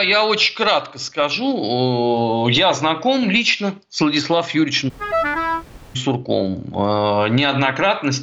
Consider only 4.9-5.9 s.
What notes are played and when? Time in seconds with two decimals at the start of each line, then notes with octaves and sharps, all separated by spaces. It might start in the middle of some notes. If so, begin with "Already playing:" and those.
5.00 G#4
5.12 E5
5.24 D4
5.35 E4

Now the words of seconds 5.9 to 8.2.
Сурковым. Э, неоднократно с